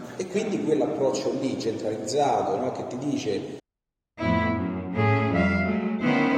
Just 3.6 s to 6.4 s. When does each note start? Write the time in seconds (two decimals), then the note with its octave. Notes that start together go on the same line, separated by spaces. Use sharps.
4.19 F2 A2 B3 E4
4.56 F#2
4.92 A2 A3 C#4 G#4
5.31 F2 G3 E5 F5
5.63 F#3 G#3 A3
6.02 D#3 B3 C#4 E4 C5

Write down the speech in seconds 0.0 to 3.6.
E quindi quell'approccio lì, centralizzato, no? che ti dice,